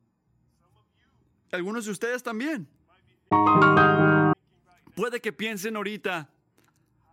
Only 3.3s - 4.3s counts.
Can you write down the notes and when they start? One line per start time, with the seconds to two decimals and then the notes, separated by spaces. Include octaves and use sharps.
3.31 G#2 A#5 C#6
3.46 C6 D#6
3.55 D#3 G3
3.62 C#6 F6
3.76 G#2 D#6 G6
3.98 D#3 G3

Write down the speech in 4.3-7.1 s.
Puede que piensen ahorita,